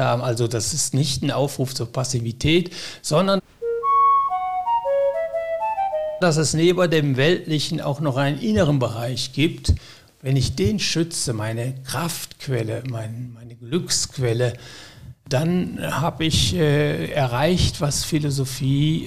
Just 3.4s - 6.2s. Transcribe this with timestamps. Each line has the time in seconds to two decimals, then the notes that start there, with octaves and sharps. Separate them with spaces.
3.62 A#4
3.83 C#6
4.30 F#5
4.66 A#5
4.85 C#5
5.14 E5
5.33 E5
5.60 A5
5.77 G5
5.92 D#5